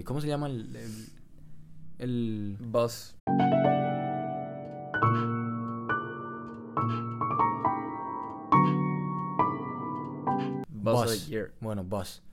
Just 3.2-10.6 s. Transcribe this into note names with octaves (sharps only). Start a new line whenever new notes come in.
C#3 F#3 A#3 G5
F#5
E5
D5 F#5
F#6
A#2 A#3 C#6 E6
D6 F#6
A#2 A#3 C#6 E6
C#6
D6
A#5 C#6
G5 B5
D3 F#3 B3 A#5 C#6
B5 D6
C#3 G3 B3 G5 B5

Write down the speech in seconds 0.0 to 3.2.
¿Cómo se llama el. el, el- Buzz.